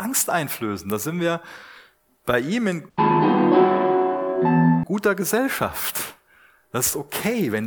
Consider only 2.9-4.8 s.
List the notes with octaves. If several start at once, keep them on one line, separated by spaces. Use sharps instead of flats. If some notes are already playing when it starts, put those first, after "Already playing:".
D#2 G#3 F4 A5 B5
G3 B3 D#4 F4 G4
C#4 E4 F#4 C#5
E2 A5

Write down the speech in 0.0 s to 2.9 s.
angsteinflößend. Da sind wir bei ihm in